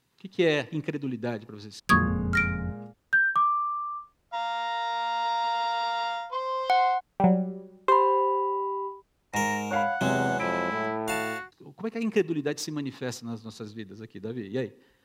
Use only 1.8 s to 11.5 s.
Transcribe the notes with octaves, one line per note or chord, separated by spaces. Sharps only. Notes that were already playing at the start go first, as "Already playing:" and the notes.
F2 A#2 D3 F#3 G#3 C#6 D#6 G#6
F#1 F2
F6 A#6 D7
G6
D6
F5 A#5
C5 C6
F#5
F#3 G3
G4 C5 B5
G#2 A#4 A#5
C#5 F5 F#5 B5
E2 C3 F#3 G#3
F2 E4 D7
A2
F#4 F5 A5